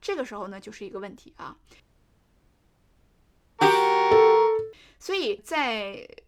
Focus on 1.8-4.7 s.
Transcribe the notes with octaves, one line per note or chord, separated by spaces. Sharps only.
F#4 G4 A#4 C#6
A4